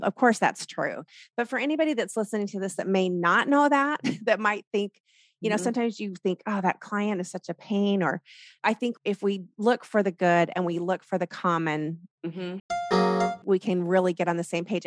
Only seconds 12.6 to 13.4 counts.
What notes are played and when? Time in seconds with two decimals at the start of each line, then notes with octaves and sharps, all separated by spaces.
12.70 F5
12.91 C#3 F#3 A#3 C#4
13.20 F5